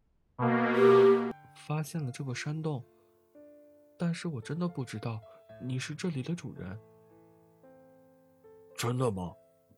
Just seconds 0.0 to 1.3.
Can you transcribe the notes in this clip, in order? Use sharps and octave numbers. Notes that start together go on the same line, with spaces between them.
B2 A#3
G4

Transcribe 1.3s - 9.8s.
发现了这个山洞。但是我真的不知道你是这里的主人。真的吗？